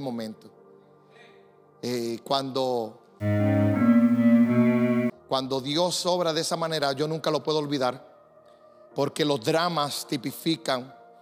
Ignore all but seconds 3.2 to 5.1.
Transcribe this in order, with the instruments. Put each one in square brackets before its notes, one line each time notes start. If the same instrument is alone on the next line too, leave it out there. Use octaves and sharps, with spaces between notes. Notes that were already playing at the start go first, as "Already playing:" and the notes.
Already playing: [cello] G#2
[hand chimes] C#4
[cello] A#2 [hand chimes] B3
[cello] A#2
[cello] B2 [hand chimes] A#3